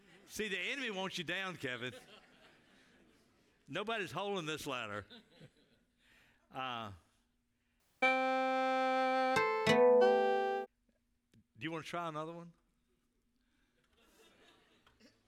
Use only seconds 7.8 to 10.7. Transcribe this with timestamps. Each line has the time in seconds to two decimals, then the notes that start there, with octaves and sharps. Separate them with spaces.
8.02 C4
9.36 A4 C5
9.66 A3 B3
10.01 G4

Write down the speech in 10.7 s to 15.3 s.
do you want to try another one?